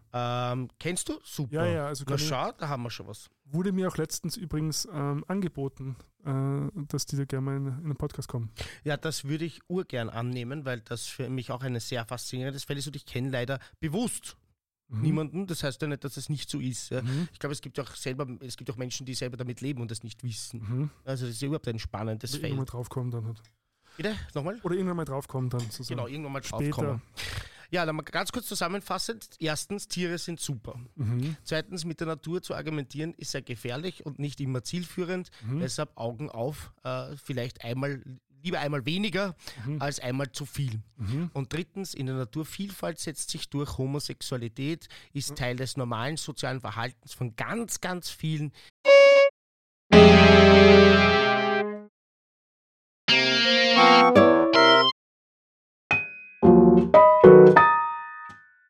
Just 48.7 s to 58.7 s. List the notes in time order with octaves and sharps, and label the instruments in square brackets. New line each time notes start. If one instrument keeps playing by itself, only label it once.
[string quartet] C#5
[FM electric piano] F2 D#6 [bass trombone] G3 [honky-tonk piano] G#3 [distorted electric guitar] G4 E5
[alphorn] C3 [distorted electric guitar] A#3
[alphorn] C5
[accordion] F3 C4 C#6 [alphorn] B3
[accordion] E2 [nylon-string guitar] E4 C#5 D5
[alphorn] C3 [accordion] A#4 E5 [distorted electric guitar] C6
[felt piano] D#7
D#2 F3 F#3
D#5 B5
D#3 F#3 F#4 A4 B4
A#5 D#6 A6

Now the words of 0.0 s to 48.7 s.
Ähm, kennst du? Super. Ja, ja, also Na ich- schau, da haben wir schon was. Wurde mir auch letztens übrigens ähm, angeboten, äh, dass die da gerne mal in, in den Podcast kommen. Ja, das würde ich urgern annehmen, weil das für mich auch ein sehr faszinierendes Feld ist und ich kenne leider bewusst Mhm. niemanden. Das heißt ja nicht, dass es nicht so ist. Ja. Ich glaube, es gibt auch selber, es gibt auch Menschen, die selber damit leben und das nicht wissen. Mhm. Also das ist ja überhaupt ein spannendes Oder irgendwann mal Feld. draufkommen dann halt. Bitte? Nochmal? Oder irgendwann mal draufkommen dann. So Genau, irgendwann mal Später. Ja, dann mal ganz kurz zusammenfassend. Erstens, Tiere sind super. Mhm. Zweitens, mit der Natur zu argumentieren ist sehr gefährlich und nicht immer zielführend. Mhm. Deshalb Augen auf, äh, vielleicht einmal, lieber einmal weniger Mhm. als einmal zu viel. Und drittens, in der Naturvielfalt setzt sich durch Homosexualität, ist Teil des normalen sozialen Verhaltens von ganz, ganz vielen